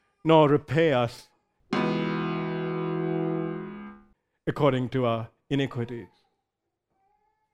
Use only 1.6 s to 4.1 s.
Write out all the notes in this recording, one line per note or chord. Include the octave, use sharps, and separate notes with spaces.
C#2 E3 B3 F#4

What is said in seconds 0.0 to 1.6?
nor repay us